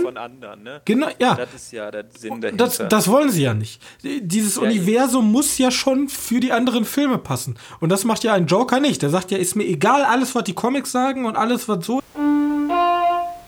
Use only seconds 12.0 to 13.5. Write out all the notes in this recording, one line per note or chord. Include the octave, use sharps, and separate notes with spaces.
D4
F4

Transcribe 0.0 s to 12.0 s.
Von anderen, ne? Genau, ja. Das ist ja der Sinn dahinter. Das, das wollen sie ja nicht. Dieses ja, Universum muss ja schon für die anderen Filme passen. Und das macht ja ein Joker nicht. Der sagt ja, ist mir egal, alles, was die Comics sagen und alles, was so